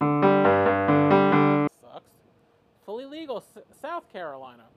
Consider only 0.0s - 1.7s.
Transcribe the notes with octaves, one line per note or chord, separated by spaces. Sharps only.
D3
G3
G2
G2
D3
G3
D3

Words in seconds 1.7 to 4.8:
sucks. Fully legal, S- South Carolina.